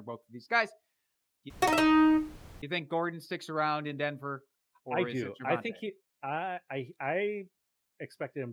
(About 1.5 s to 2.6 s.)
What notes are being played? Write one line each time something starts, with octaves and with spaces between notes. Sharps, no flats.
F#4
D#4
E5
D#4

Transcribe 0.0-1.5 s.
both of these guys? Do